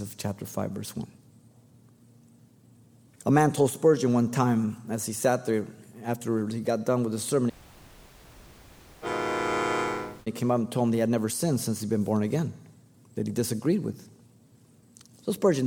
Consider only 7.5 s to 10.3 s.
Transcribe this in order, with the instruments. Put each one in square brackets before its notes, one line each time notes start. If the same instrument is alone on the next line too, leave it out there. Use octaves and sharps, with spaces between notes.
[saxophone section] G#2 B2 D#3 F4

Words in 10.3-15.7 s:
he came up and told him he had never sinned since he'd been born again, that he disagreed with. So Spurgeon